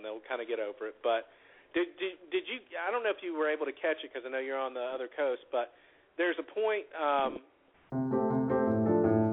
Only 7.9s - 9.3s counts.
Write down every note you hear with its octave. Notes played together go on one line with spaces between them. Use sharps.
C3
A3 C4 G4
C3
A3 C4 G4
A2
F3 D4 A4
A2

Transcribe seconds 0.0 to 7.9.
They'll kind of get over it. But did did, did you? I don't know if you were able to catch it because I know you're on the other coast, but there's a point um,